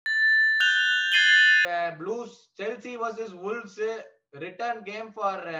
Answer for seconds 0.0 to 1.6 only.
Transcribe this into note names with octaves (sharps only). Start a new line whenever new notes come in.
A6
F#6 G6 F7 G7
G#6 A6 C7 D#7 F#7 G7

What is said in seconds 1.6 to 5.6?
Blues Chelsea versus Wolves return game for